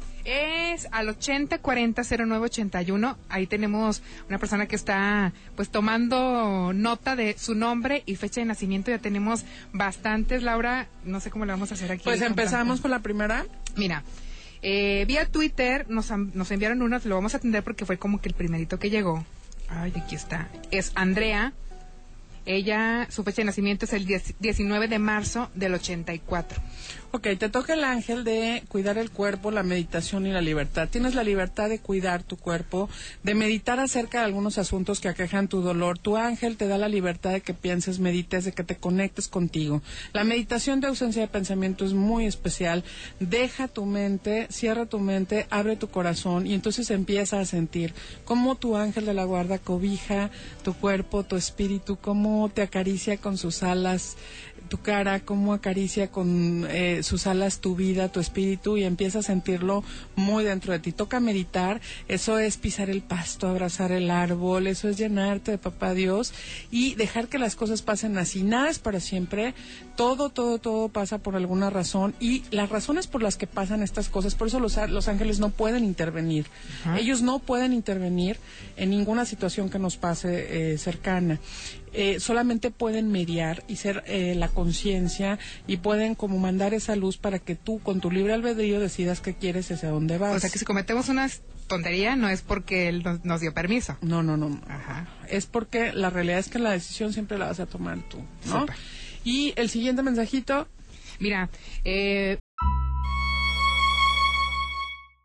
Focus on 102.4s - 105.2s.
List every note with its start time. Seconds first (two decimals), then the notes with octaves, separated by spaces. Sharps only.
102.58 C2 B5 E6
103.10 C#6